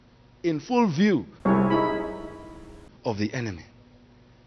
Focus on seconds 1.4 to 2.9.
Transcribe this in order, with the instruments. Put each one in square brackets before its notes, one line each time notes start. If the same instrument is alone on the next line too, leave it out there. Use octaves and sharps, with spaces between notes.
[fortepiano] C2 [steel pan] E4 G#4 C#5
[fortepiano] G#3 [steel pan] D#4 E4 B5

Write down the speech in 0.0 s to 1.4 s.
in full view